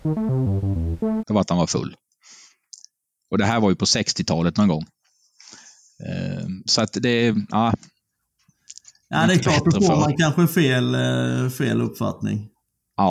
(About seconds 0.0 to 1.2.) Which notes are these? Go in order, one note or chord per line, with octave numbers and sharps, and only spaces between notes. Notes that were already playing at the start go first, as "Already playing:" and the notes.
D#3
A3
C3
G2
G2
E2
A3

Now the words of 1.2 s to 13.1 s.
Det var att han var full. Och det här var ju på 60-talet någon gång. Ehm, så att det, ja. Ja, det är klart, då får man kanske fel, eh, fel uppfattning. Ja.